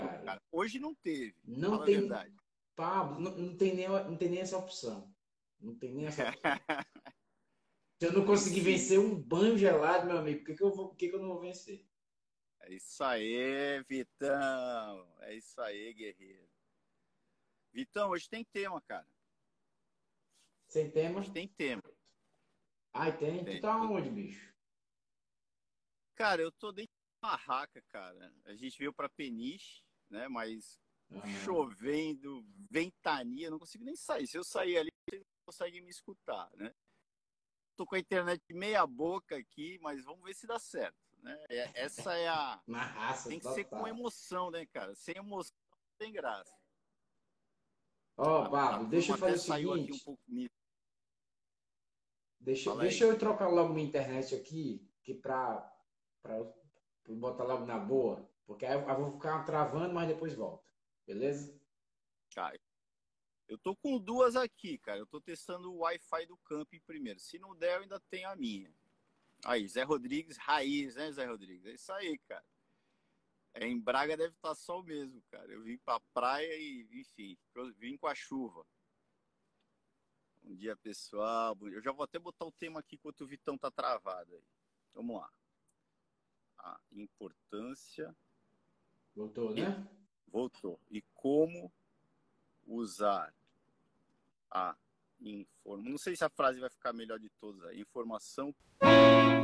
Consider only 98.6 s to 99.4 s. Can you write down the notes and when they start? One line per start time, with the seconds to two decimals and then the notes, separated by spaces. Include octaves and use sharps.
98.82 A#2 C#4 E4 C#5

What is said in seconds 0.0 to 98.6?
cara. cara. Hoje não teve. Não tem. Verdade. Pablo, não, não, tem nem, não tem nem essa opção. Não tem nem essa opção. se eu não conseguir vencer um banho gelado, meu amigo, por que, que, eu, vou, por que, que eu não vou vencer? É isso aí, Vitão. É isso aí, guerreiro. Vitão, hoje tem tema, cara. Sem tema? Hoje tem tema. Ai, tem? tem. Tu tá onde, bicho? Cara, eu tô dentro de uma barraca, cara. A gente veio pra Peniche, né? Mas ah. chovendo, ventania, não consigo nem sair. Se eu sair ali, vocês não conseguem me escutar, né? Tô com a internet meia boca aqui, mas vamos ver se dá certo. Né? É, essa é a. Na raça, tem que total. ser com emoção, né, cara? Sem emoção não tem graça. Ó, oh, Pablo, deixa eu fazer o seguinte. Um pouco... Deixa, deixa eu trocar logo minha internet aqui, que pra para botar logo na boa, porque aí eu vou ficar travando, mas depois volto. Beleza? Tá. Eu tô com duas aqui, cara. Eu tô testando o Wi-Fi do camping primeiro. Se não der, eu ainda tenho a minha. Aí, Zé Rodrigues, raiz, né, Zé Rodrigues? É isso aí, cara. É, em Braga deve estar tá só o mesmo, cara. Eu vim pra praia e, enfim, eu vim com a chuva. Bom dia, pessoal. Eu já vou até botar o tema aqui enquanto o Vitão tá travado aí. Vamos lá a importância. Voltou, né? Voltou. E como usar a informação. Não sei se a frase vai ficar melhor de todas. A informação